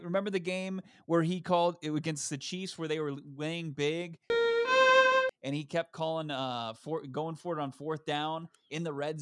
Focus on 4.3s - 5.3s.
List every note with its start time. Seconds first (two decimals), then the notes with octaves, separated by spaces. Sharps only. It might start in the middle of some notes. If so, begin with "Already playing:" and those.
Already playing: A#4
4.68 C5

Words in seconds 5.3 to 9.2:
and he kept calling uh for going for it on fourth down in the red